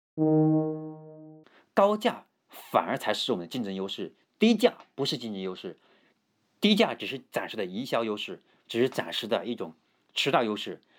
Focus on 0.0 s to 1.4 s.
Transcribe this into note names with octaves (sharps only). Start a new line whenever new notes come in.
D#3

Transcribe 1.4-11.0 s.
高价反而才是我们的竞争优势，低价不是竞争优势，低价只是暂时的营销优势，只是暂时的一种渠道优势，